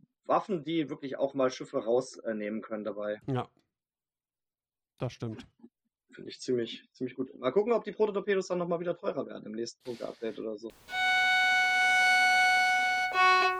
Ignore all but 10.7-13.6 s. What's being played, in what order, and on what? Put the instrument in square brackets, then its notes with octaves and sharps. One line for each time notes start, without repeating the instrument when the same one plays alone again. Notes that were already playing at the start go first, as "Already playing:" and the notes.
[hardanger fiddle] F#5
F#4